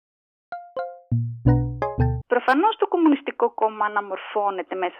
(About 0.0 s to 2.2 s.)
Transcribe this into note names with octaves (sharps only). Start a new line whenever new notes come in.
F5
C5 F5
A#2
B1 B2 D4 B4 F#5 A#5
G#4 C#5 D#5 G#5 C6
D2 B2 A4 G5 A5